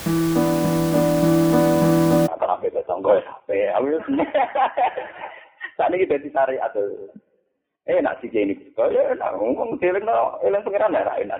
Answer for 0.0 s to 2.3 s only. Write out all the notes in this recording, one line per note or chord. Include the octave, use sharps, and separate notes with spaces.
E3
B3 D4
E3
B3 D4
E3
B3 D4
E3
B3 D4